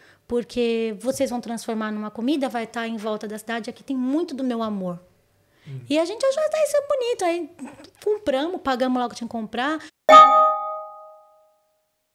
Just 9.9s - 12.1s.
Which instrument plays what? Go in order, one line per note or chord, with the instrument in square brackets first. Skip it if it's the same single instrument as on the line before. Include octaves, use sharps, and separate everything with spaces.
[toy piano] D#5 G5 G#5 D#6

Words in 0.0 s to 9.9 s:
Porque vocês vão transformar numa comida, vai estar em volta da cidade, aqui tem muito do meu amor. E a gente achou isso bonito. Aí compramos, pagamos logo que tinha que comprar.